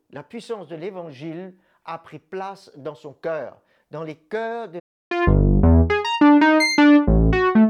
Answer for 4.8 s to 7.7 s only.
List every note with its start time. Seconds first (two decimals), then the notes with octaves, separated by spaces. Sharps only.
5.11 F4
5.27 G1
5.63 E2
5.90 G#4
6.05 A#5
6.21 D4
6.41 D#4
6.60 C7
6.78 D4
7.07 A1
7.33 F#4
7.55 A3